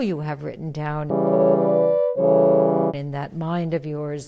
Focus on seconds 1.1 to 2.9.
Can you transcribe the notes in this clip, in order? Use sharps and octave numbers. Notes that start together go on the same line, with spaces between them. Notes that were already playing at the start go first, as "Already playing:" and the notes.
Already playing: C#3 E3 G3
A4 C#5
B4 D5
C#3 E3 G3 A4 C#5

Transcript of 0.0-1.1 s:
you have written down